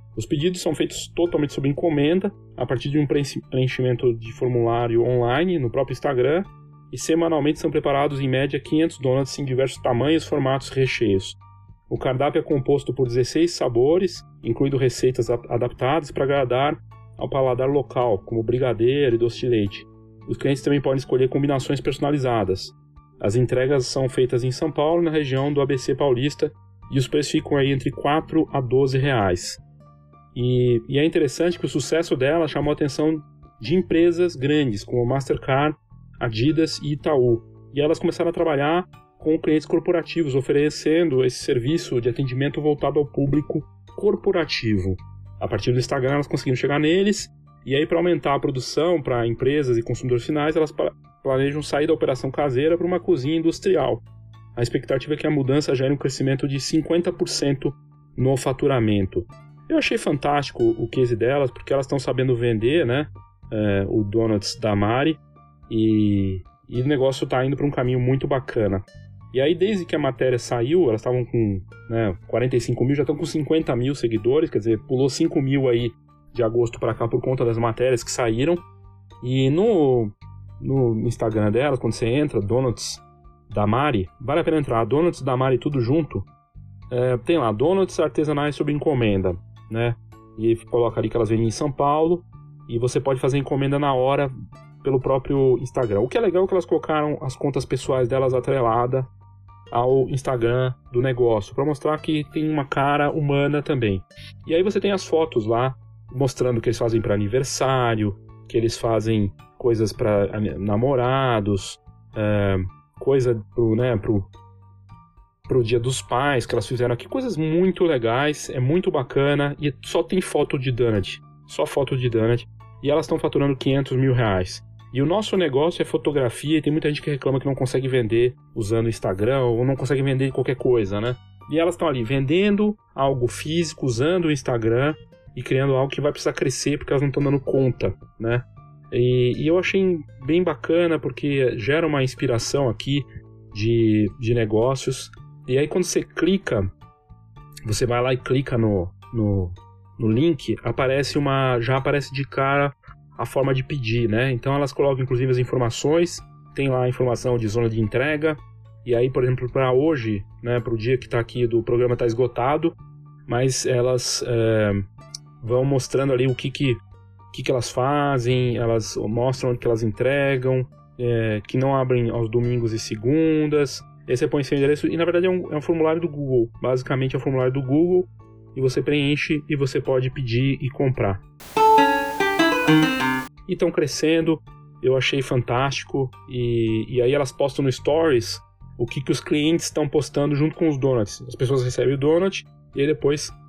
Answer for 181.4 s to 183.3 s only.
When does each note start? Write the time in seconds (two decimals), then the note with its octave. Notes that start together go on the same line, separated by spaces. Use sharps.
181.57 A4
181.78 C#4
182.20 G4
182.39 E4
182.52 B4
182.68 D#3
182.82 C4
183.00 C3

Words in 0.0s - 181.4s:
Os pedidos são feitos totalmente sob encomenda, a partir de um preenchimento de formulário online no próprio Instagram, e semanalmente são preparados em média 500 donuts em diversos tamanhos, formatos e recheios. O cardápio é composto por 16 sabores, incluindo receitas adaptadas para agradar ao paladar local, como brigadeiro e doce de leite. Os clientes também podem escolher combinações personalizadas. As entregas são feitas em São Paulo, na região do ABC Paulista, e os preços ficam aí entre 4 a 12 reais. E, e é interessante que o sucesso dela chamou a atenção de empresas grandes, como Mastercard, Adidas e Itaú. E elas começaram a trabalhar com clientes corporativos, oferecendo esse serviço de atendimento voltado ao público corporativo. A partir do Instagram, elas conseguiram chegar neles, e aí, para aumentar a produção para empresas e consumidores finais, elas planejam sair da operação caseira para uma cozinha industrial. A expectativa é que a mudança gere um crescimento de 50% no faturamento. Eu achei fantástico o case delas, porque elas estão sabendo vender né, é, o Donuts da Mari, e, e o negócio está indo para um caminho muito bacana. E aí, desde que a matéria saiu, elas estavam com né, 45 mil, já estão com 50 mil seguidores, quer dizer, pulou 5 mil aí de agosto para cá por conta das matérias que saíram. E no, no Instagram delas, quando você entra, Donuts da Mari, vale a pena entrar, Donuts da Mari tudo junto. É, tem lá, Donuts artesanais sob encomenda, né? E coloca ali que elas vendem em São Paulo e você pode fazer encomenda na hora pelo próprio Instagram. O que é legal é que elas colocaram as contas pessoais delas atrelada ao Instagram do negócio, para mostrar que tem uma cara humana também. E aí você tem as fotos lá mostrando que eles fazem para aniversário, que eles fazem coisas para namorados, é, coisa pro, né, pro, pro Dia dos Pais que elas fizeram aqui, coisas muito legais, é muito bacana e só tem foto de donut, só foto de donut e elas estão faturando 500 mil reais. E o nosso negócio é fotografia e tem muita gente que reclama que não consegue vender usando Instagram ou não consegue vender qualquer coisa, né? E elas estão ali vendendo algo físico, usando o Instagram e criando algo que vai precisar crescer porque elas não estão dando conta, né? E, e, eu achei bem bacana porque gera uma inspiração aqui de, de negócios. E aí quando você clica, você vai lá e clica no, no, no link, aparece uma. já aparece de cara a forma de pedir, né? Então elas colocam inclusive as informações, tem lá a informação de zona de entrega, e aí, por exemplo, para hoje, né, para o dia que está aqui do programa está esgotado, mas elas é, vão mostrando ali o que que, que que elas fazem, elas mostram onde que elas entregam, é, que não abrem aos domingos e segundas. Aí você põe seu endereço e na verdade é um, é um formulário do Google, basicamente é um formulário do Google e você preenche e você pode pedir e comprar.